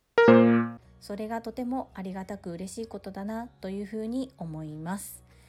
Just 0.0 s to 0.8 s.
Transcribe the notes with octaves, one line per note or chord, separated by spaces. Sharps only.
A#4
A#2 A#3 C5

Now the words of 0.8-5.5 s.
それがとてもありがたく嬉しいことだなというふうに思います。